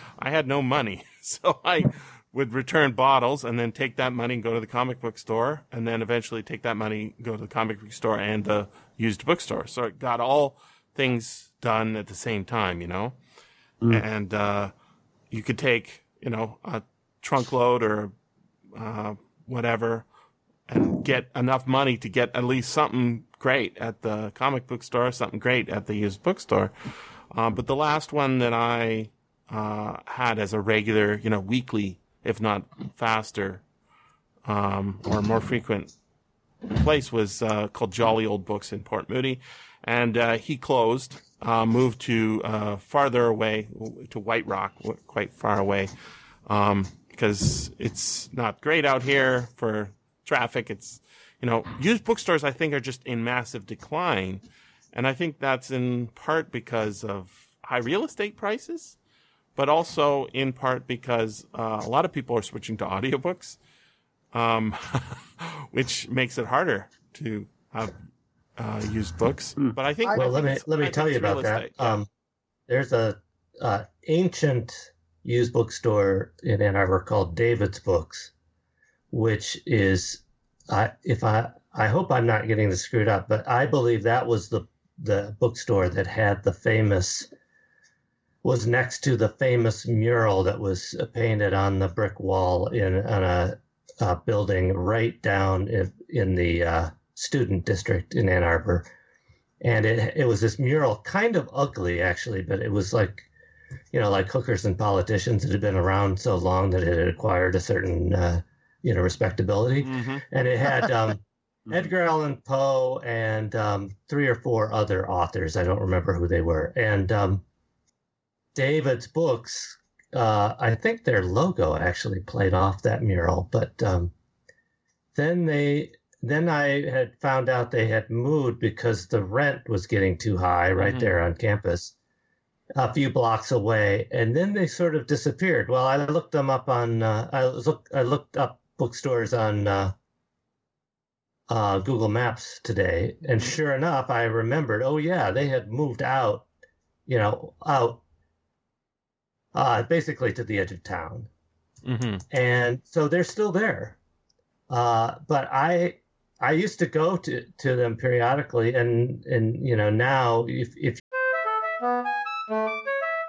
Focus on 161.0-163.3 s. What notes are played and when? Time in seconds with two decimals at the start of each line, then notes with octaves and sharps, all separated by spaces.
161.13 C5
161.33 E5
161.45 A4
161.63 E5
161.82 B3
162.05 G#5
162.26 E6
162.50 A3
162.67 D6
162.86 C#5
163.02 E5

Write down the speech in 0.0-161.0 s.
I had no money. So I would return bottles and then take that money and go to the comic book store and then eventually take that money, go to the comic book store and the used bookstore. So it got all things done at the same time, you know? And, uh, you could take, you know, a trunk load or, uh, whatever and get enough money to get at least something great at the comic book store, something great at the used bookstore. Uh, but the last one that I uh, had as a regular, you know, weekly, if not faster, um, or more frequent place was uh, called Jolly Olde Books in Port Moody, and uh, he closed, uh, moved to uh, farther away to White Rock, quite far away, um, because it's not great out here for traffic. It's you know, used bookstores I think are just in massive decline, and I think that's in part because of high real estate prices, but also in part because uh, a lot of people are switching to audiobooks um, which makes it harder to have uh, used books. But I think well, I let think me it's- let me think tell you it's real about that. yeah. Um, there's a uh, ancient used bookstore in Ann Arbor called David's Books, which is, I if I I hope I'm not getting this screwed up, but I believe that was the the bookstore that had the famous was next to the famous mural that was painted on the brick wall in on a, a building right down in, in the uh, student district in Ann Arbor, and it it was this mural, kind of ugly actually, but it was like, you know, like hookers and politicians. It had been around so long that it had acquired a certain, uh, you know, respectability, Mhm. and it had. Um, Edgar Allan Poe and um, three or four other authors. I don't remember who they were. And um, David's books, uh, I think their logo actually played off that mural. But um, then they, then I had found out they had moved because the rent was getting too high right Mhm. there on campus, a few blocks away. And then they sort of disappeared. Well, I looked them up on. Uh, I look. I looked up bookstores on. Uh, uh, Google Maps today, and sure enough, I remembered. Oh yeah, they had moved out, you know, out, uh, basically to the edge of town, Mhm. and so they're still there. Uh, but I, I used to go to to them periodically, and and you know now if if